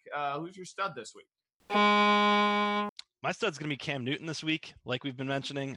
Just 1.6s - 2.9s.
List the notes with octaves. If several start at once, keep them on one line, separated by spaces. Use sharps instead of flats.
G#3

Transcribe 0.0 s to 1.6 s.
Uh, who's your stud this week?